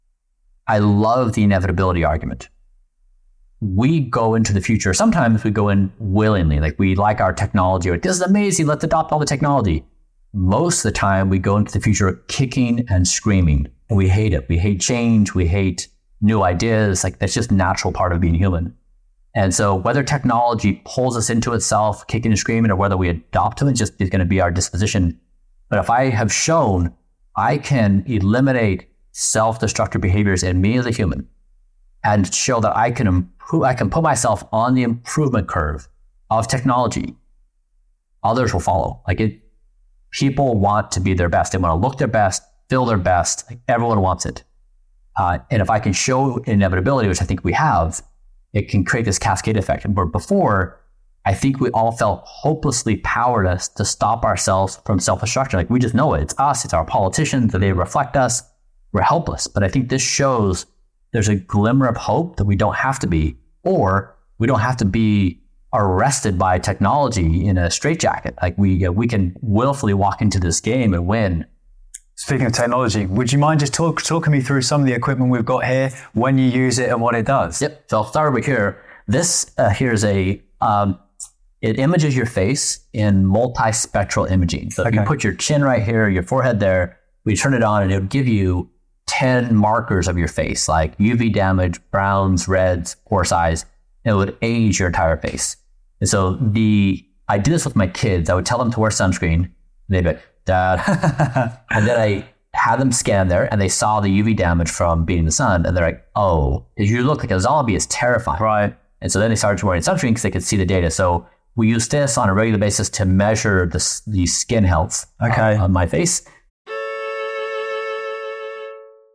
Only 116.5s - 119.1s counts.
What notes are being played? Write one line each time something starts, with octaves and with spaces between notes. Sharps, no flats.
A4 C#5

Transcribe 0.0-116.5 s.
I love the inevitability argument we go into the future. Sometimes we go in willingly, like we like our technology, or this is amazing, let's adopt all the technology. Most of the time, we go into the future kicking and screaming. We hate it. We hate change. We hate new ideas. Like that's just natural part of being human. And so, whether technology pulls us into itself, kicking and screaming, or whether we adopt to it, just is going to be our disposition. But if I have shown I can eliminate self-destructive behaviors in me as a human, and show that I can improve, I can put myself on the improvement curve of technology, others will follow. Like it, people want to be their best. They want to look their best, feel their best. Like everyone wants it. Uh, and if I can show inevitability, which I think we have, it can create this cascade effect. Where before, I think we all felt hopelessly powerless to stop ourselves from self-destruction. Like we just know it. It's us. It's our politicians. That they reflect us. We're helpless. But I think this shows there's a glimmer of hope that we don't have to be, or we don't have to be arrested by technology in a straitjacket. Like we uh, we can willfully walk into this game and win. Speaking of technology, would you mind just talk, talking me through some of the equipment we've got here, when you use it, and what it does? Yep. So I'll start over here. This uh, here's a um, it images your face in multispectral imaging. So okay. if you put your chin right here, your forehead there, we turn it on, and it'll give you 10 markers of your face, like UV damage, browns, reds, pore size, and it would age your entire face. And so the I did this with my kids. I would tell them to wear sunscreen. They'd be like, Dad. and then I had them scan there and they saw the UV damage from being in the sun. And they're like, oh, you look like a zombie. It's terrifying. Right. And so then they started wearing sunscreen because they could see the data. So we use this on a regular basis to measure the, the skin health uh, okay. on, on my face.